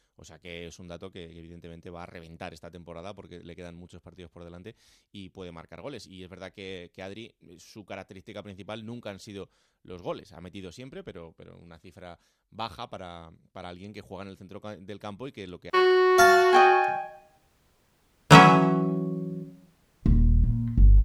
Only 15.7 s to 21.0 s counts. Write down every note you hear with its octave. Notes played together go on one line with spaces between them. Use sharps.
F#4
F5 A5
D#5 G5 G#5
E3 F#3 C#4 E5
D#1
A#2
G1